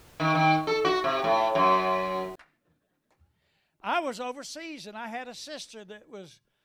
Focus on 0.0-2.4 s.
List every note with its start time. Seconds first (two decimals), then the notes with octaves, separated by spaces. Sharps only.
0.20 D#3
0.35 D#3
0.67 A4
0.85 F#4
1.04 C3
1.24 A2
1.55 F#2